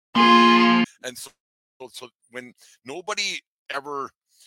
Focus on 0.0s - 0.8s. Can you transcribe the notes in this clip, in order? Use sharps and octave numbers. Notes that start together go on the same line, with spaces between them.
F3 A#3 F4 G#4